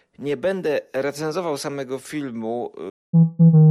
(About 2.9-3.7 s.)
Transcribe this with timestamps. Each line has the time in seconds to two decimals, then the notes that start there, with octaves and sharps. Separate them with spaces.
3.13 E3
3.39 E3
3.53 D#3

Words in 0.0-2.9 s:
nie będę recenzował samego filmu,